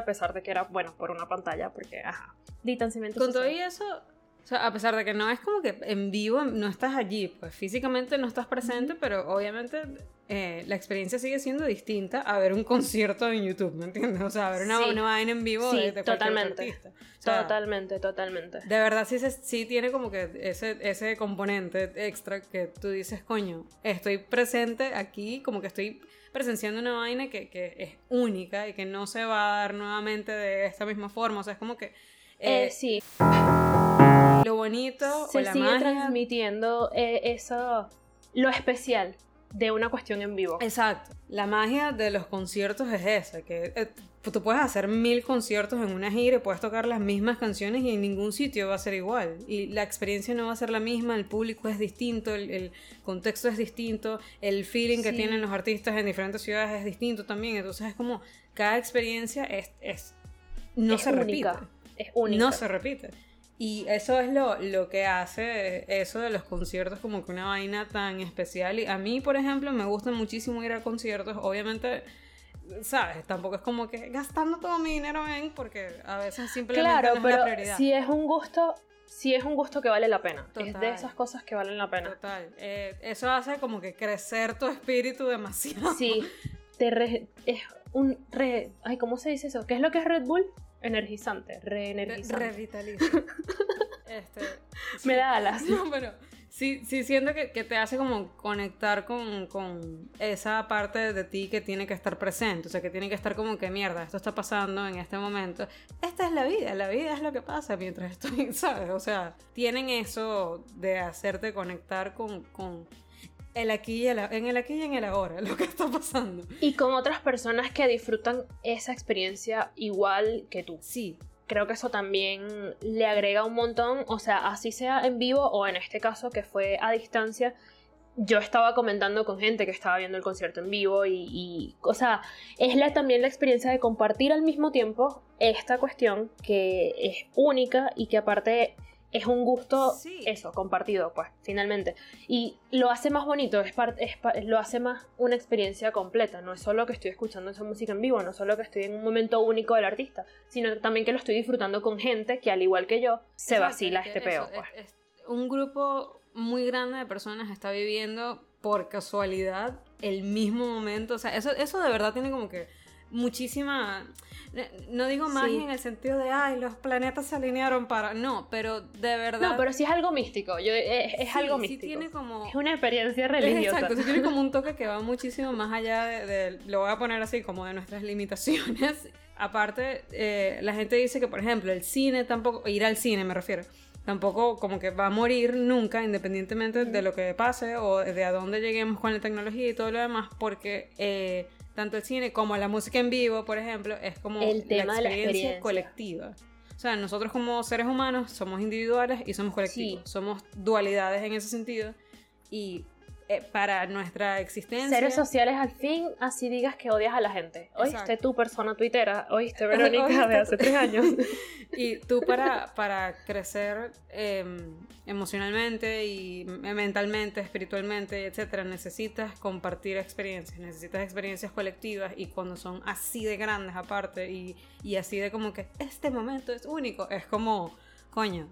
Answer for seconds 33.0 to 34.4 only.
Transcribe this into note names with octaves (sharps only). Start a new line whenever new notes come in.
E1
E1
E1
C#3